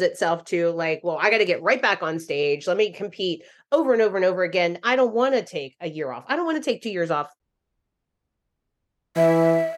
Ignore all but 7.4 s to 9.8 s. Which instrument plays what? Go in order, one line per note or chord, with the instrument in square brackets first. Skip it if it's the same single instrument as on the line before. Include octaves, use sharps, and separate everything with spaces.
[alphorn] E3 [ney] E5